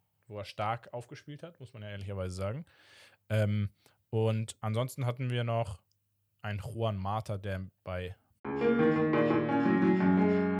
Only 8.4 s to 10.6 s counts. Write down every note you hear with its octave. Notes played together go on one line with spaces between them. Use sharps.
C#2
A#3
D#3
D#3
A#2
A#2
C#4
F#3
F#3
F#2
G#3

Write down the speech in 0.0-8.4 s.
wo er stark aufgespielt hat, muss man ja ehrlicherweise sagen. Ähm, und ansonsten hatten wir noch einen Juan Mata, der bei